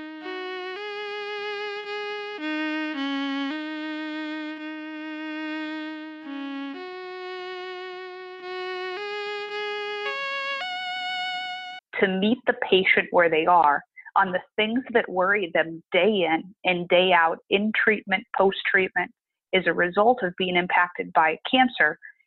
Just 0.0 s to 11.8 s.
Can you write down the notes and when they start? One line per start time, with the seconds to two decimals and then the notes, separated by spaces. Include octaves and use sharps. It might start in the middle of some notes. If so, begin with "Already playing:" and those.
Already playing: D#4
0.23 F#4
0.76 G#4
1.86 G#4
2.40 D#4
2.96 C#4
3.51 D#4
4.60 D#4
6.23 C#4
6.78 F#4
8.42 F#4
8.97 G#4
9.51 G#4
10.06 C#5
10.61 F#5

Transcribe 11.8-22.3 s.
to meet the patient where they are on the things that worry them day in and day out in treatment, post treatment, as a result of being impacted by cancer,